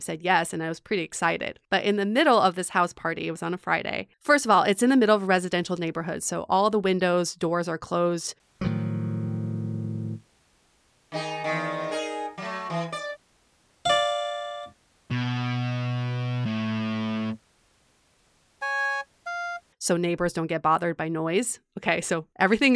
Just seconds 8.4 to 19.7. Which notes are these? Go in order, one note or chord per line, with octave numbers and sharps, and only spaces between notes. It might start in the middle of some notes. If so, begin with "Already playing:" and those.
A2 D#3 F3 F#3
D#3 D#4 G#4
E2 D#3
D#4 G#4 A#4
F#3 A3
E3
D5
D5 F5
B2
A2
C#5 G#5
F5